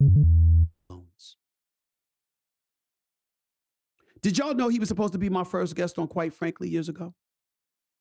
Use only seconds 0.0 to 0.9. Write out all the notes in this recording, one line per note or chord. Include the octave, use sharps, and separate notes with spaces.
C#3
F#2
D3
E2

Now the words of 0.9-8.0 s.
Owens. Did y'all know he was supposed to be my first guest on Quite Frankly years ago?